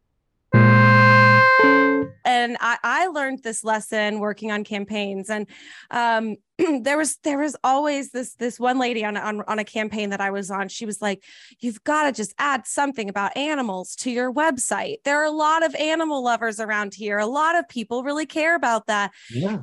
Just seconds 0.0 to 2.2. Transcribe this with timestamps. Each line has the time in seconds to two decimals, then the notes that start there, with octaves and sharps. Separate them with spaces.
0.54 A#2 G#3 C5
1.59 C#4 A4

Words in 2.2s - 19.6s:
And I, I learned this lesson working on campaigns. And um, there was there was always this this one lady on, on on a campaign that I was on. She was like, "You've got to just add something about animals to your website. There are a lot of animal lovers around here. A lot of people really care about that." Yeah.